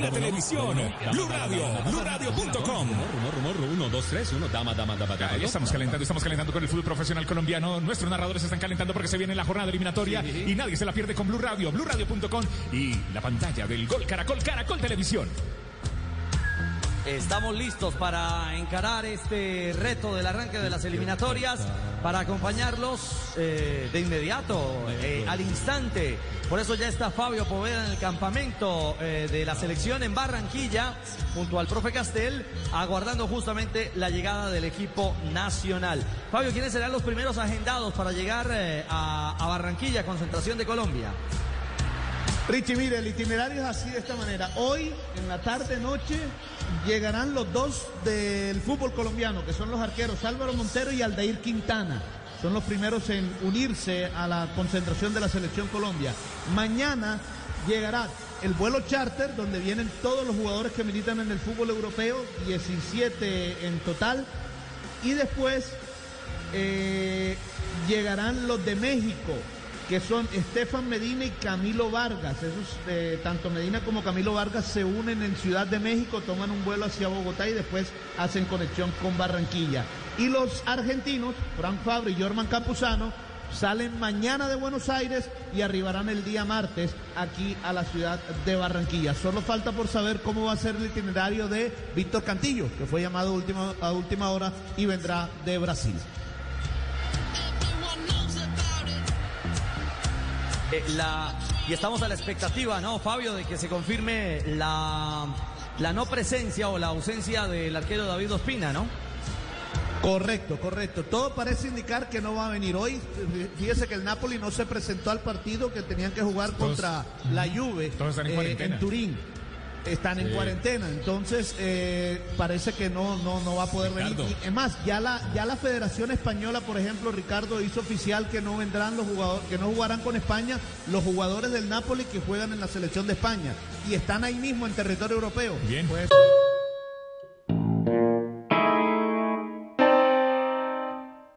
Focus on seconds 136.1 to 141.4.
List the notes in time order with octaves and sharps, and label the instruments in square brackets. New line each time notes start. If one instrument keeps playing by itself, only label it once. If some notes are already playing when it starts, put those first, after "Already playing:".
[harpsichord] C#5
[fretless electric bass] A1
A#2
[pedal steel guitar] A3 D#4 E4 G#4 E5
[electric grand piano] C4 D#4 D5 A5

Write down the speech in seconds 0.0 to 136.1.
la televisión. Blue Radio, BlueRadio.com. Rumor, rumor, rumor, uno, dos, tres, uno, dama, dama, dama, dama. Estamos calentando, estamos calentando con el fútbol profesional colombiano. Nuestros narradores están calentando porque se viene la jornada eliminatoria y nadie se la pierde con Blue Radio, BlueRadio.com y la pantalla del Gol Caracol, Caracol Televisión. Estamos listos para encarar este reto del arranque de las eliminatorias, para acompañarlos eh, de inmediato, eh, al instante. Por eso ya está Fabio Poveda en el campamento eh, de la selección en Barranquilla, junto al profe Castel, aguardando justamente la llegada del equipo nacional. Fabio, ¿quiénes serán los primeros agendados para llegar a, a Barranquilla, concentración de Colombia? Richie, mire, el itinerario es así de esta manera. Hoy, en la tarde, noche, llegarán los dos del fútbol colombiano, que son los arqueros Álvaro Montero y Aldair Quintana. Son los primeros en unirse a la concentración de la selección Colombia. Mañana llegará el vuelo charter, donde vienen todos los jugadores que militan en el fútbol europeo, 17 en total. Y después eh, llegarán los de México, que son Estefan Medina y Camilo Vargas. Esos, eh, tanto Medina como Camilo Vargas se unen en Ciudad de México, toman un vuelo hacia Bogotá y después hacen conexión con Barranquilla. Y los argentinos, Frank Fabri y Jorman Campuzano, salen mañana de Buenos Aires y arribarán el día martes aquí a la ciudad de Barranquilla. Solo falta por saber cómo va a ser el itinerario de Víctor Cantillo, que fue llamado a última hora y vendrá de Brasil. Eh, la, y estamos a la expectativa, ¿no, Fabio, de que se confirme la, la no presencia o la ausencia del arquero David Ospina, ¿no? Correcto, correcto. Todo parece indicar que no va a venir hoy. Fíjese que el Napoli no se presentó al partido que tenían que jugar contra la Juve todos están en eh, en Turín. Están en Sí. cuarentena, entonces eh, parece que no, no, no va a poder Ricardo. venir. Y, es más, ya la, ya la Federación Española, por ejemplo, Ricardo hizo oficial que no vendrán los jugadores, que no jugarán con España los jugadores del Napoli que juegan en la selección de España y están ahí mismo en territorio europeo. Bien. Pues